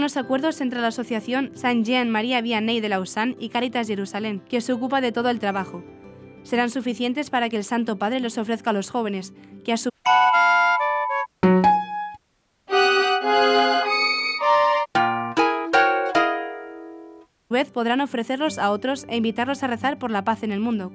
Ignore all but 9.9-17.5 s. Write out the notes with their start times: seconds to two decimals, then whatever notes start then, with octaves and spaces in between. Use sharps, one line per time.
10.06 F#5 A5 B5 C#7
10.32 F5
10.79 D5
11.09 C#5
11.43 F#3
11.64 G#5
12.70 G4 F#5 D#6 F#6
13.23 C4 G#4 F5 F#6
13.87 D#6 C#7
14.41 D5 A#5 C6
14.95 A#2 A#3 F4 G5
15.37 E4 G#4 A#4 G#5
15.73 F#4 A#4 C5 C#5 F#5 G5
16.15 E4 G#4 A#4 D#5 F5